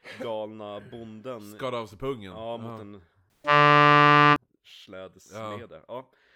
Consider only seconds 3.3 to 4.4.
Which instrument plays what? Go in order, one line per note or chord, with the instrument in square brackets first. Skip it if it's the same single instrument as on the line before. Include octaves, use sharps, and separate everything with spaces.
[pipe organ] D3